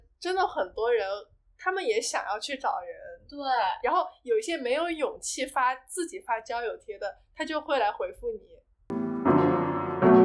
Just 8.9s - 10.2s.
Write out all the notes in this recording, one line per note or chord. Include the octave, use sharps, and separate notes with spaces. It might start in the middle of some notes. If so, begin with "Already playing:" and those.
Already playing: A2 E3 G3 B3
F#2 D3 F3 A#3
B2 F#3 A3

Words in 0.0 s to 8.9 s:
真的很多人，他们也想要去找人。对。然后有一些没有勇气发自己发交友贴的，他就会来回复你。